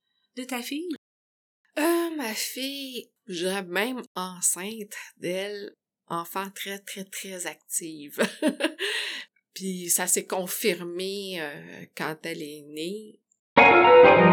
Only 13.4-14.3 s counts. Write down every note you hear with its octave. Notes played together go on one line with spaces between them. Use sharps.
A#4 C#5 F5 F#5 G#5
F4 A4
B4 A#5
D#4 G4 C5 D5 G#5
F3 G3 A#4 D#5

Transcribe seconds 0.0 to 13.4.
de ta fille? Euh, ma fille, j'ai même enceinte d'elle, enfant très, très, très active. Puis ça s'est confirmé euh, quand elle est née.